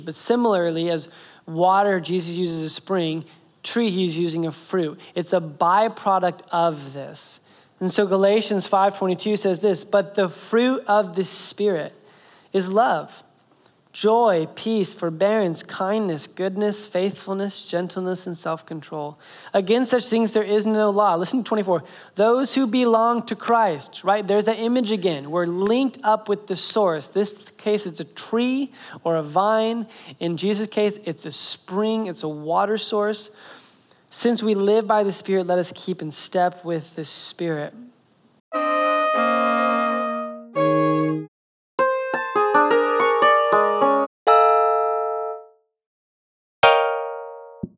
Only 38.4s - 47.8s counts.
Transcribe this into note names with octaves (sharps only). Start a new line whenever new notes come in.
C4 D4 D#5
A#3 C4 C#4
D#3 G#4 C#5
C5
A5
G#4
D4
A#4
C#6
D5
G#3
C#4
A4 D#5 F5 G#5 A#5 E6
A#4 C#5 D#5 F5 G5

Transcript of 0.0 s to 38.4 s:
But similarly, as water, Jesus uses a spring, tree, he's using a fruit. It's a byproduct of this. And so Galatians 5.22 says this, But the fruit of the Spirit is love joy, peace, forbearance, kindness, goodness, faithfulness, gentleness, and self control. Against such things there is no law. Listen to 24. Those who belong to Christ, right? There's that image again. We're linked up with the source. This case, it's a tree or a vine. In Jesus' case, it's a spring, it's a water source. Since we live by the Spirit, let us keep in step with the Spirit.